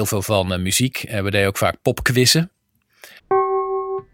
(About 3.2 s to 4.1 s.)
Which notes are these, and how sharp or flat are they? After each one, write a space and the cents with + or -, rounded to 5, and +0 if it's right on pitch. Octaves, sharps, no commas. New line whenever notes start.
G4 -35 C#6 -35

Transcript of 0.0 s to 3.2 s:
veel van muziek. we deden ook vaak popquizzen.